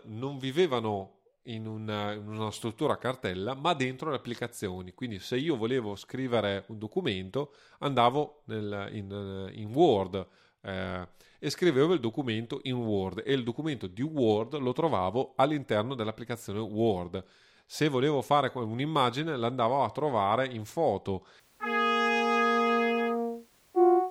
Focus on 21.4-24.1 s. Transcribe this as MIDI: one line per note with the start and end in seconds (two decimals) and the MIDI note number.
21.63 23.38 58
21.63 23.12 68
23.76 23.97 65
23.76 24.04 66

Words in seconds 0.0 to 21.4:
non vivevano in una, in una, struttura cartella, ma dentro le applicazioni. Quindi, se io volevo scrivere un documento, andavo nel, in, in, Word eh, e scrivevo il documento in Word e il documento di Word lo trovavo all'interno dell'applicazione Word se volevo fare un'immagine l'andavo a trovare in foto